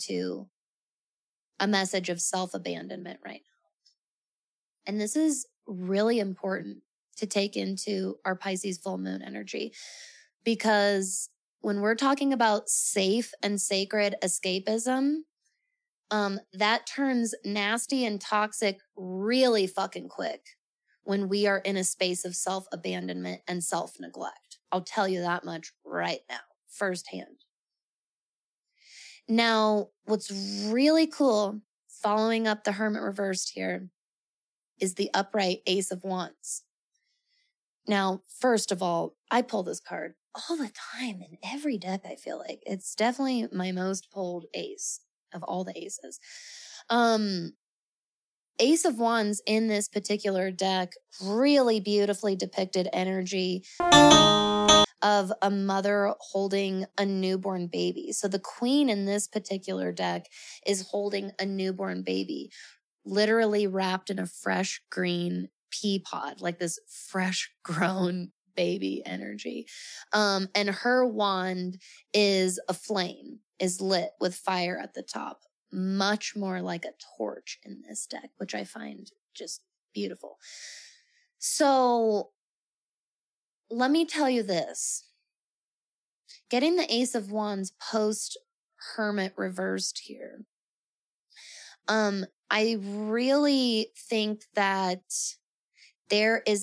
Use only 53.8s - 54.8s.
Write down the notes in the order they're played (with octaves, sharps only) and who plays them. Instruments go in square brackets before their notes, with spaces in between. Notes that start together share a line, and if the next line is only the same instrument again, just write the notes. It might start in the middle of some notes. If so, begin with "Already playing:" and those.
Already playing: [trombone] F4
[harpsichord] D4
[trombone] G#3 [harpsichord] D#4
[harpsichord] D#4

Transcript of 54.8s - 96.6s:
of a mother holding a newborn baby. So the queen in this particular deck is holding a newborn baby, literally wrapped in a fresh green pea pod, like this fresh grown baby energy. Um, and her wand is a flame, is lit with fire at the top, much more like a torch in this deck, which I find just beautiful. So let me tell you this getting the Ace of Wands post Hermit reversed here. Um, I really think that there is